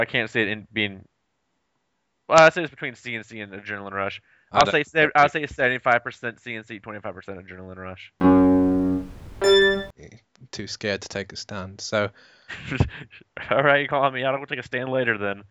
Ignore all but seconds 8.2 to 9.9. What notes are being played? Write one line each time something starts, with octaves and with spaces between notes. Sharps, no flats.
F#2
G3 A6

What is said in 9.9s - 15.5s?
Eh, too scared to take a stand. So All right, you calling me out? I'll take a stand later then.